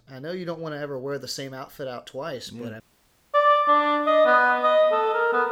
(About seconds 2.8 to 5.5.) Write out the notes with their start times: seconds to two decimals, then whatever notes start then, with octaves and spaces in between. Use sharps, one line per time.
3.34 D5
3.68 D4
4.07 D#5
4.26 B3
4.64 D#5
4.92 A4
5.14 A#4
5.33 B3